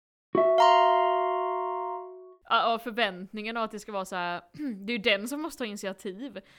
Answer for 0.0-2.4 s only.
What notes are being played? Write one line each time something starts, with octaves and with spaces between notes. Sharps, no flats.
F#4 E5
F5 A#5 C6